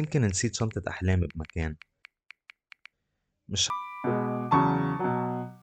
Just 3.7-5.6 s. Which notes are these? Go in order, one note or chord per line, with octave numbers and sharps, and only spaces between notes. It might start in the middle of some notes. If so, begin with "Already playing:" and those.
Already playing: B5 D6
B2 G#3
E2 C#3 F#3 A5 C#6
B2 F#3